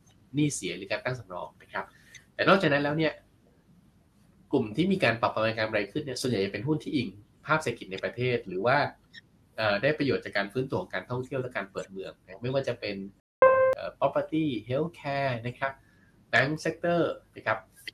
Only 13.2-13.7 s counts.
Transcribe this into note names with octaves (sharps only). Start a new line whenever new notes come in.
C5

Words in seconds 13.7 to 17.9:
property healthcare นะครับ bank sector นะครับ